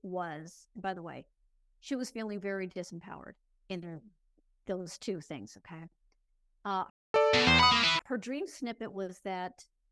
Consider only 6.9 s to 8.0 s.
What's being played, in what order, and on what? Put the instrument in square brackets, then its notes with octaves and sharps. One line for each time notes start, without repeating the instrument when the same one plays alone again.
[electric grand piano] A4 D5
[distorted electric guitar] B2
[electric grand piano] E2 [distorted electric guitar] C5
[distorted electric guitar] F#5 [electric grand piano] B5 D#6
[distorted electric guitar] A#3
E4 B4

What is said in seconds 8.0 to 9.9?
her dream snippet was that